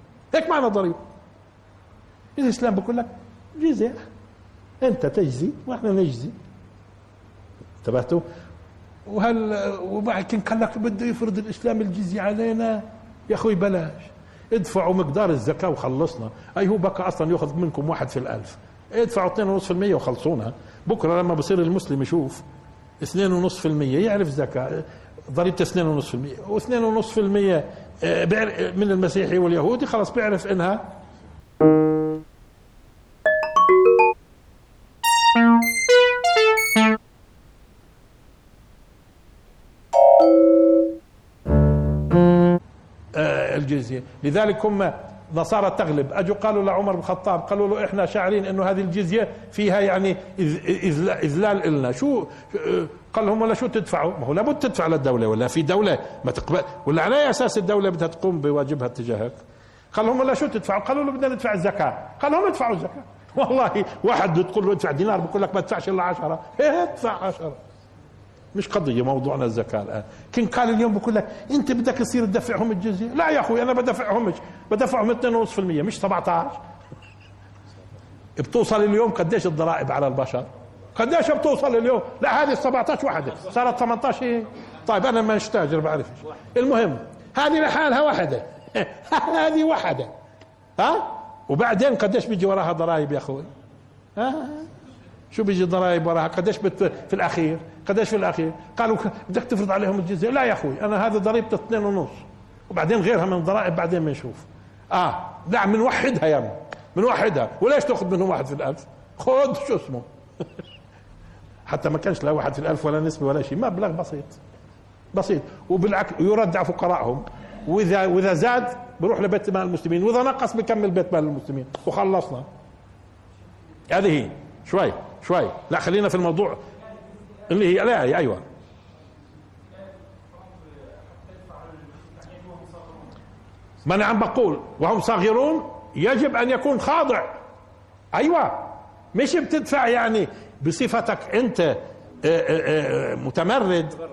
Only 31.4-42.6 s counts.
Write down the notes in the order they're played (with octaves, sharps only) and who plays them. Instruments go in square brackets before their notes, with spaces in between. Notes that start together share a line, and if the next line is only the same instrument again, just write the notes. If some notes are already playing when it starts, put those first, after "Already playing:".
[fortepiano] D#3
[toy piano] D#5
A#5
C#6
F#4
A#4
A5
[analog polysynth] A#5
A#3
C7
B4
F5
A4
C#7
A3
[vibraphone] C#5 D5 E5 F5 G5 A#5
E4 C5 C#5
[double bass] D2
F3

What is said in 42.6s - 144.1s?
آه، الجزية. لذلك هم نصارى تغلب. أجوا قالوا لعمر بن الخطاب قالوا له إحنا شاعرين إنه هذه الجزية فيها يعني إذلال إلنا. شو قال لهم ولا شو تدفعوا؟ ما هو لابد تدفع للدولة ولا في دولة ما تقبل ولا على أي أساس الدولة بدها تقوم بواجبها تجاهك؟ قال لهم ولا شو تدفعوا؟ قالوا له بدنا ندفع الزكاة. قال لهم ادفعوا الزكاة. والله واحد تقول له ادفع دينار بقول لك ما تدفعش إلا 10 ادفع 10 مش قضية موضوعنا الزكاة الآن. كن قال اليوم بقول لك أنت بدك تصير تدفعهم الجزية؟ لا يا أخوي أنا بدفعهم بدفعهم 2.5% مش 17 بتوصل اليوم قديش الضرائب على البشر؟ قديش بتوصل اليوم؟ لا هذه 17 وحده صارت 18 طيب أنا ما تاجر بعرفش المهم هذه لحالها وحده هذه وحده ها؟ وبعدين قديش بيجي وراها ضرائب يا أخوي؟ ها؟ شو بيجي ضرائب وراها؟ قديش بت في الأخير؟ قديش في الأخير؟ قالوا بدك تفرض عليهم الجزية. لا يا أخوي أنا هذا ضريبته اثنين ونص. وبعدين غيرها من الضرائب بعدين بنشوف آه لا بنوحدها يا بنوحدها وليش تأخذ منهم واحد في الالف خذ شو اسمه؟ حتى ما كانش لا واحد في الألف ولا نسبة ولا شيء. مبلغ بسيط. بسيط. وبالعكس يرد على فقراءهم. وإذا وإذا زاد بروح لبيت مال المسلمين. وإذا نقص بكمل بيت مال المسلمين. وخلصنا. هذه هي شوي شوي. لا خلينا في الموضوع اللي هي لا أيوه. ما أنا عم بقول وهم صاغرون يجب أن يكون خاضع. أيوه. مش بتدفع يعني بصفتك انت آه، آه، آه، متمرد